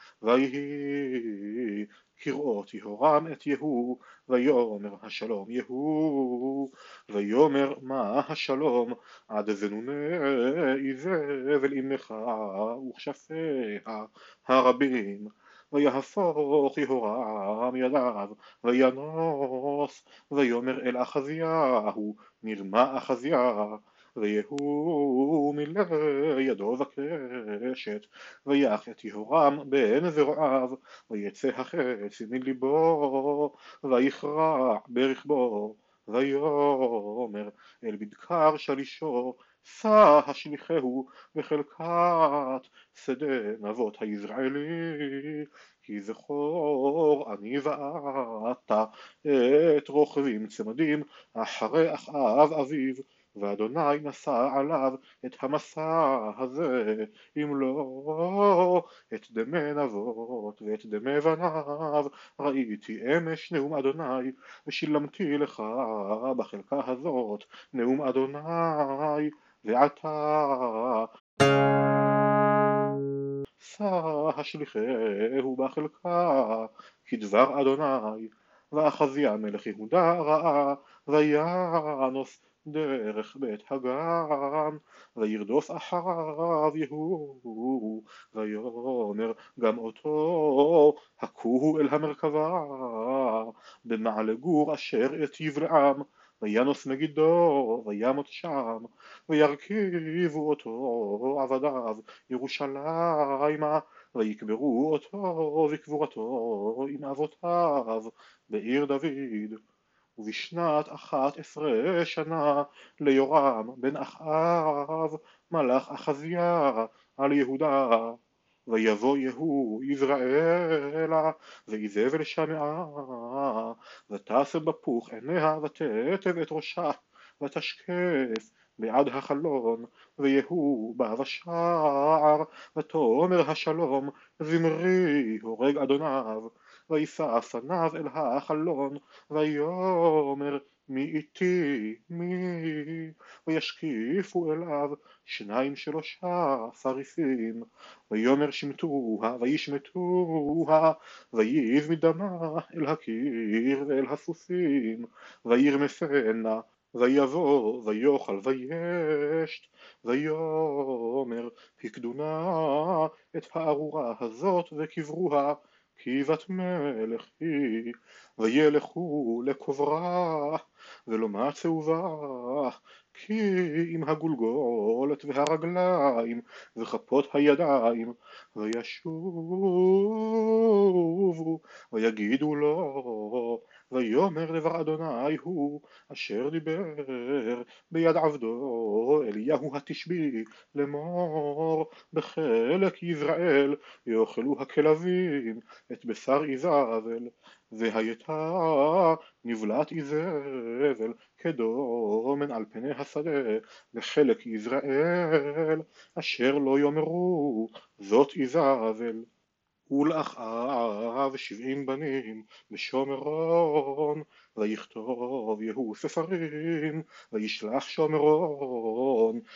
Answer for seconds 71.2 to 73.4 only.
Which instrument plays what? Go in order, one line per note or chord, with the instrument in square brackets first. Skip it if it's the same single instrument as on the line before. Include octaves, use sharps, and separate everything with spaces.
[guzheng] C#3 F5 [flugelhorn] G#3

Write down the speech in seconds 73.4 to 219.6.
שא השליחהו בחלקה, כדבר אדוני, ואחזיה מלך יהודה ראה, וינוס דרך בית הגן, וירדוף אחריו יהוא, ויאמר גם אותו הכוהו אל המרכבה, במעלה גור אשר את יבלעם, וינוס מגידו, וימות שם, וירכיבו אותו עבדיו ירושלימה, ויקברו אותו וקבורתו עם אבותיו בעיר דוד. ובשנת אחת עשרה שנה ליורם בן אחאב מלך אחזיה על יהודה ויבוא יהוא יזרעאלה ואיזבל שמעה ותעשה בפוך עיניה ותתב את ראשה ותשקף בעד החלון ויהוא בא בשער ותאמר השלום זמרי הורג אדוניו וישא פניו אל החלון, ויאמר מי איתי? מי? וישקיפו אליו שניים שלושה סריסים ויאמר שמטוה וישמטוה ויז מדמה אל הקיר ואל הסוסים וירמסנה ויבוא ויאכל וישת ויאמר פקדו נא את הארורה הזאת וקברוה כי בת מלך היא וילכו לקוברה ולא מצאו בה כי עם הגולגולת והרגליים וכפות הידיים וישובו ויגידו לו ויאמר דבר אדוני הוא אשר דיבר ביד עבדו אליהו התשבי לאמור בחלק יזרעאל יאכלו הכלבים את בשר איזבל והייתה נבלת איזבל כדומן על פני השדה לחלק יזרעאל אשר לא יאמרו זאת איזבל ולאחריו שבעים בנים בשומרון ויכתוב יהוא ספרים וישלח שומרון